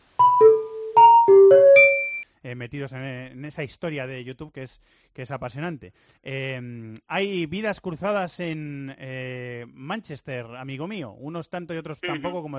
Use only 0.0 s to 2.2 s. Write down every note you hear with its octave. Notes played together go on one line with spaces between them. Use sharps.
B5
A4
A#5
G4
C#5
D7